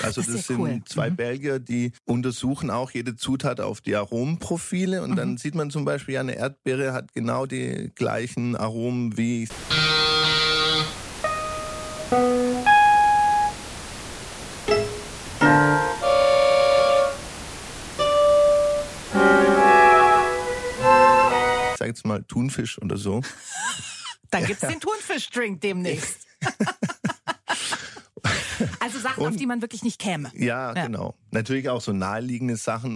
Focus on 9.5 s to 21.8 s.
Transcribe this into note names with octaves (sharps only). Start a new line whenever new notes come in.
D#3
D#3
D#5
B3
G#5
G#4 E5
D3 F3 B3 D4 A#4
C#5 D5 F5
D5
G3 G#3 C4 C#4 F#4 G4
F#4 G#4 B4 E5 G#5 D6
B4
B2 C5 A5 E6
B4 D#5 F#5 A#5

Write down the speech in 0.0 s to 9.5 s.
Also Das das, sind cool. zwei Mhm. Belgier, die untersuchen auch jede Zutat auf die Aromenprofile und Mhm. dann sieht man zum Beispiel, ja, eine Erdbeere hat genau die gleichen Aromen wie, ich